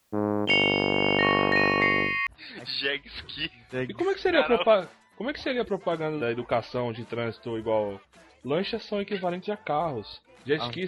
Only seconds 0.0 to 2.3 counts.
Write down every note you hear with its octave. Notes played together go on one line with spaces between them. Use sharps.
G#2
G1 C#7 F7 G7
C#6 A#6
A#6 D#7
A#6 C7 C#7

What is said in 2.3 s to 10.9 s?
Jag ski. E como é que seria a Caramba. propa- Como é que seria a propaganda da educação de trânsito igual? Lanchas são equivalentes a carros. Jet ski